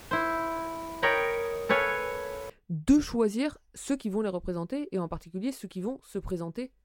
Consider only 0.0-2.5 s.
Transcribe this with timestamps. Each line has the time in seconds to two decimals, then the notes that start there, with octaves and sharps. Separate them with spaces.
0.11 E4 C5
1.02 A#4 C#5 D#5 G5 A#5 B5
1.69 A4 B4 C#5 F5 G#5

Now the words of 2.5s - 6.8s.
de choisir ceux qui vont les représenter, et en particulier ceux qui vont se présenter